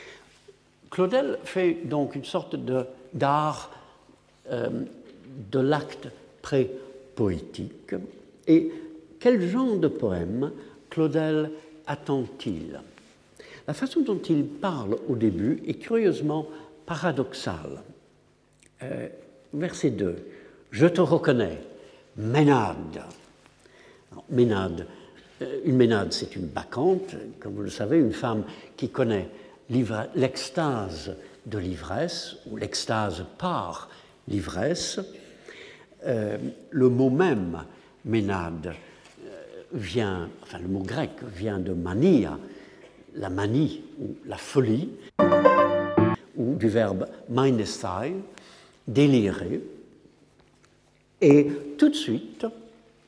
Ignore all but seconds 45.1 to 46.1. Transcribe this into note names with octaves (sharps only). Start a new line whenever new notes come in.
G2 F3 D5
D5
C5
D5
A2 F3